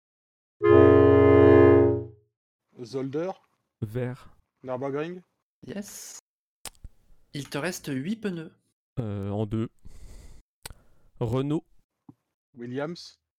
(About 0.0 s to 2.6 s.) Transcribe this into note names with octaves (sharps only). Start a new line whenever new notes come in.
F#2 A#2 F4 G#4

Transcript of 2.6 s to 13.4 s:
Zolder, Vert. Nürburgring, Yes. Il te reste 8 pneus. Euh, en 2. Renault. Williams,